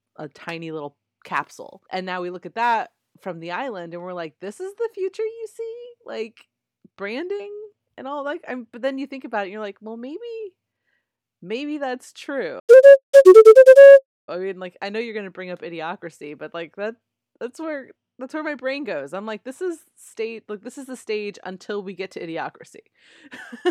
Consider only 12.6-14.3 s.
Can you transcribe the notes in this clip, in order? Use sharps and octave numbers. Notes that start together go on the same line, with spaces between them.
A#4
C5
C#5
C#5
F#4
A4
A4
C5
C5
C#5